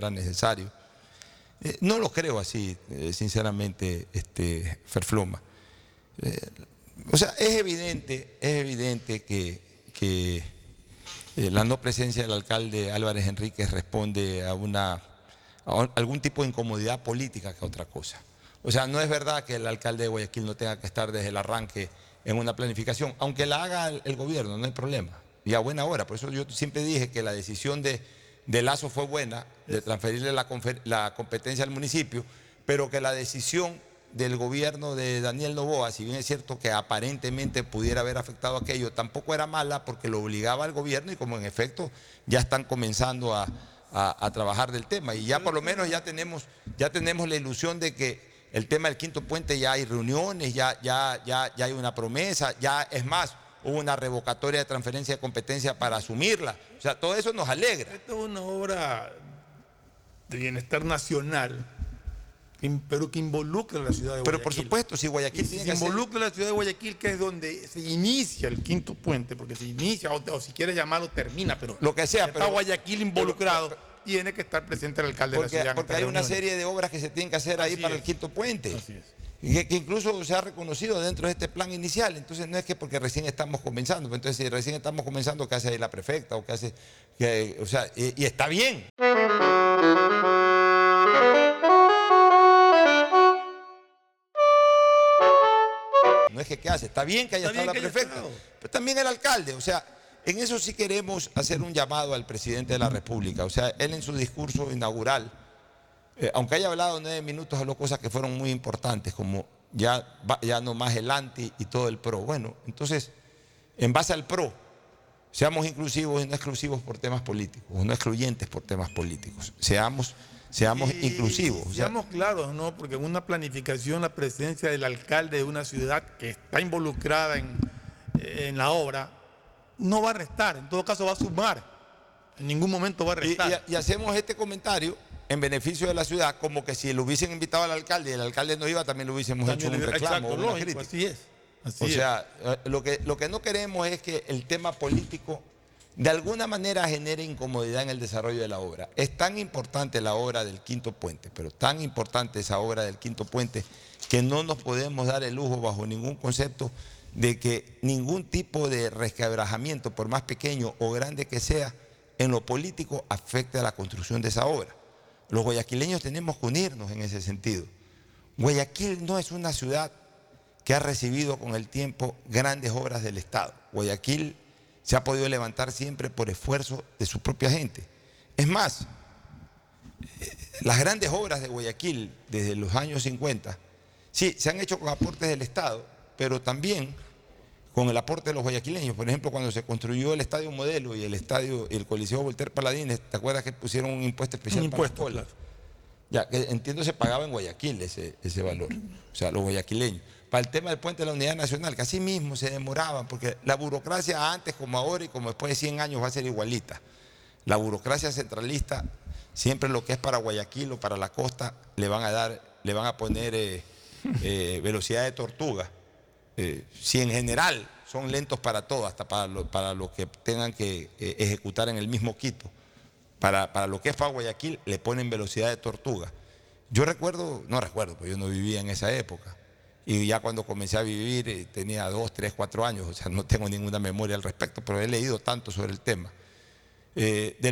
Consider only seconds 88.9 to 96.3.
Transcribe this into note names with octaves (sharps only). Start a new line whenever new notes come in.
B3
A3
G#3
D3 F#3
F#3
E3
F#3
G#3
F#3
G#3
C#4
B3
D4
E4
F#4
G#4
F#4
F#4
E4
D4
F#4
D5
F#4 A4 C#5
A4
C#5
F#4 B4 D5